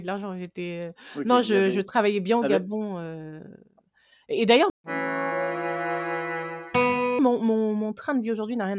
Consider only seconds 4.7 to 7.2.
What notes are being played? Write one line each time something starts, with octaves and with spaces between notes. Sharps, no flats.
E3 F#3 A3 C#4
F4 C#5
B3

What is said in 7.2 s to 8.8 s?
mon, mon, mon train de vie aujourd'hui n'a rien